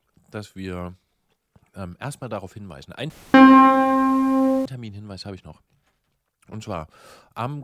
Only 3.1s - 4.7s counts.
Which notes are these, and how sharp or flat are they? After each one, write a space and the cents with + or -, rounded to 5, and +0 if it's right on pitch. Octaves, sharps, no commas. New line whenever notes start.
C4 +25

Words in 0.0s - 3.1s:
dass wir ähm, erstmal darauf hinweisen. Einen